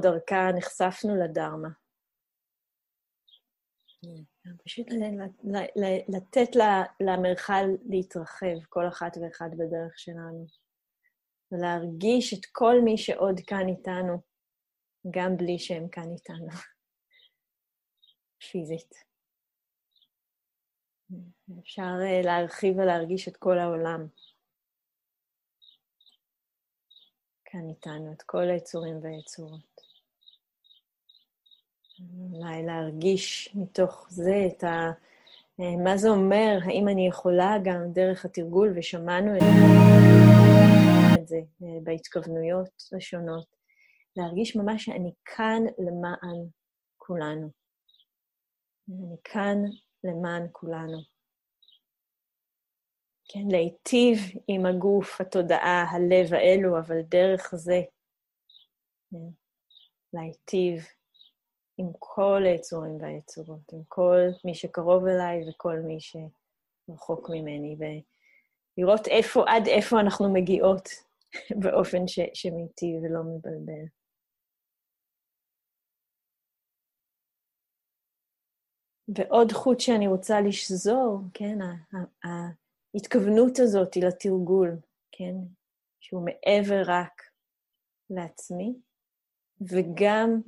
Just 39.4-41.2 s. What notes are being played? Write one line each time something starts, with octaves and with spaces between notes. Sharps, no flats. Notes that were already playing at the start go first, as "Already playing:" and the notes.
Already playing: A#2 F3 G#3 D#4 A#5
D#5
D#5